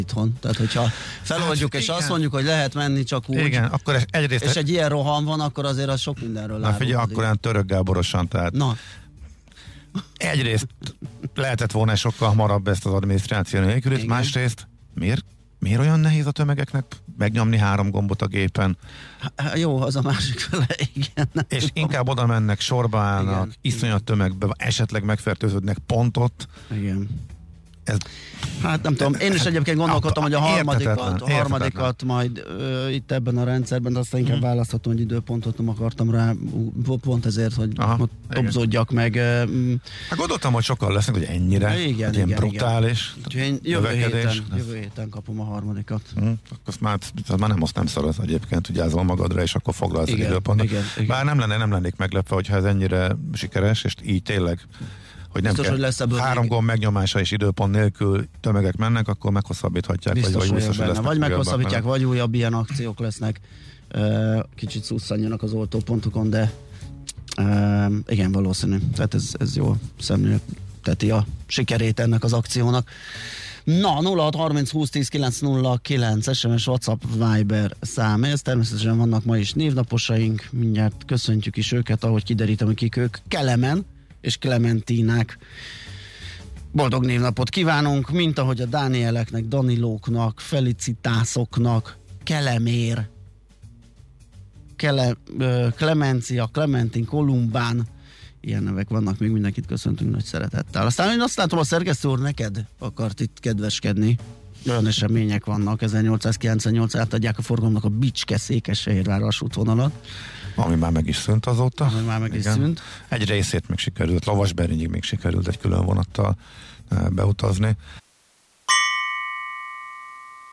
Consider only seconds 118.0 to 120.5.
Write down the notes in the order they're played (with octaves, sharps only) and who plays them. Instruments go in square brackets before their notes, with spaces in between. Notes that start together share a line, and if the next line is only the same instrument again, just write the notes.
[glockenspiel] C6 D6 A#6 B6 C#7 F#7